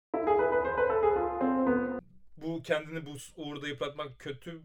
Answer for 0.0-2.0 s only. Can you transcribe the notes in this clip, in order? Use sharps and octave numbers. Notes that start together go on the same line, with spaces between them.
E4
G#4
B4
B4
C5
B4
A4
G#4
F4
C4
B3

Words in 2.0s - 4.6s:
bu kendini bu uğurda yıpratmak kötü